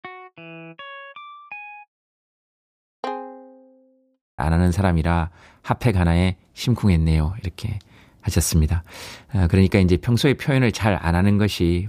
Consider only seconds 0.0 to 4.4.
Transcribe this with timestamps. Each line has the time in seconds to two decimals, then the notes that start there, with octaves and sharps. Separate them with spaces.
0.05 F#4
0.38 E3
0.79 C#5
1.16 D6
1.52 G#5
3.04 C4 G#4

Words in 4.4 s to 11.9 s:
안 하는 사람이라 핫팩 하나에 심쿵했네요. 이렇게 하셨습니다. 아, 그러니까 이제 평소에 표현을 잘안 하는 것이